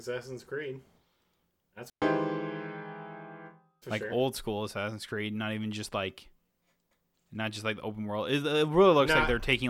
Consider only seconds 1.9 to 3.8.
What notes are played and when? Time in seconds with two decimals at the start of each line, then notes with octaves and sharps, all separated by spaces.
2.02 D#3 E3 G#3 G4 C5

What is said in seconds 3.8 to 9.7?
for like sure. old school Assassin's Creed, not even just like, not just like the open world. It, it really looks like they're taking